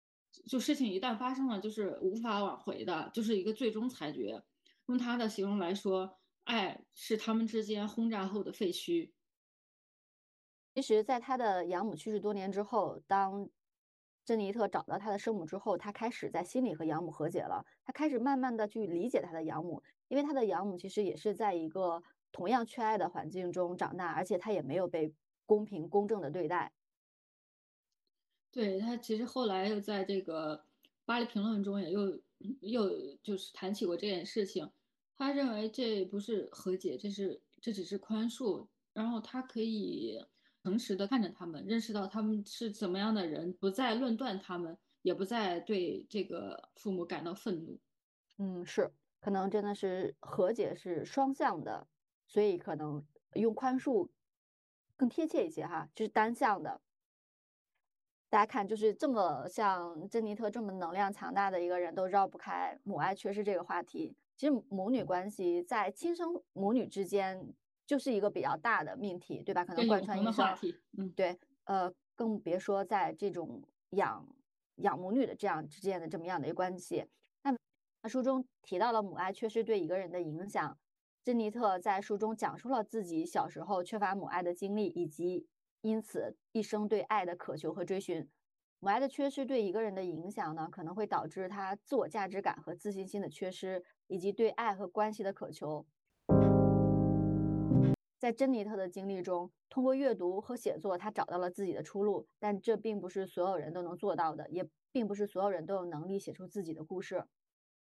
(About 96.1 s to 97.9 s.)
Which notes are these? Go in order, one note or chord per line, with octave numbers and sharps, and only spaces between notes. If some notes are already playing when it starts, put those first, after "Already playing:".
G#1 G#2 G3 C4 D#4
C3 D#3 G3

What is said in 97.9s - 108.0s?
在珍妮特的经历中，通过阅读和写作，他找到了自己的出路。但这并不是所有人都能做到的，也并不是所有人都有能力写出自己的故事。